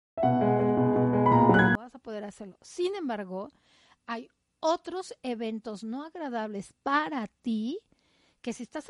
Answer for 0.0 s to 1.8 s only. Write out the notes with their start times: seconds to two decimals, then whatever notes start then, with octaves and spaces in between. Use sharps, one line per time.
0.17 E5
0.23 B2 F#5
0.41 G#3
0.59 G#3
0.77 B2
0.96 B2
1.13 G#3
1.26 B5
1.31 A#2 A#5
1.49 F#3 F#6
1.59 G#6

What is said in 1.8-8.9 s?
vas a poder hacerlo. Sin embargo, hay otros eventos no agradables para ti que si estás